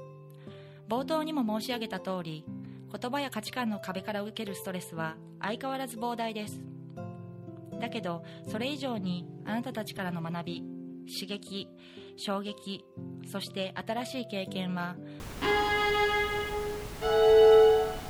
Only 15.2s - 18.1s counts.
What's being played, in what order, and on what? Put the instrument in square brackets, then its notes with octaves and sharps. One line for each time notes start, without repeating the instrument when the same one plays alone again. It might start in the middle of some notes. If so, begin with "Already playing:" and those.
[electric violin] G#4
[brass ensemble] A4 E5 G#5 [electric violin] F#5